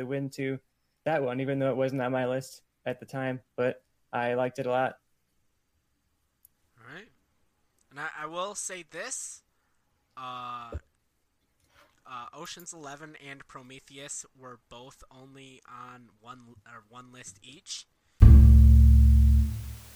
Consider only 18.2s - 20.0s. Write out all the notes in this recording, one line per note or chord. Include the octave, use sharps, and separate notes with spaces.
C#2 A2